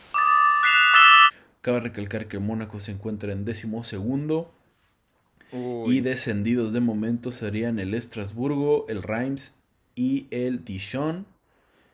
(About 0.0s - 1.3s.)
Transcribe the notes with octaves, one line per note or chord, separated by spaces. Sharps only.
D6 D#6 A6
F#6 B6 C7 E7 F7
D6 E6 A6 B6 E7 G7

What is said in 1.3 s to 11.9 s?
Cabe recalcar que Mónaco se encuentra en décimo segundo. Y descendidos de momento serían el Estrasburgo, el Reims y el Dijon.